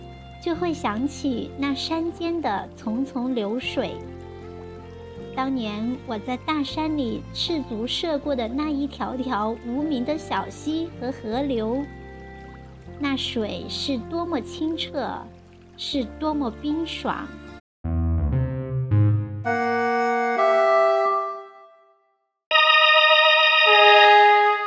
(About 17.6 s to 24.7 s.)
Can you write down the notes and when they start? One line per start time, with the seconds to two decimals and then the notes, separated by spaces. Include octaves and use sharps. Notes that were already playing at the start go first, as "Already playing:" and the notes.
17.84 E2
18.18 D2
18.32 C3
18.91 G#2
19.45 A#3 F#5
20.38 G4 E5
22.51 D#5 A#5 D#6
23.68 G#4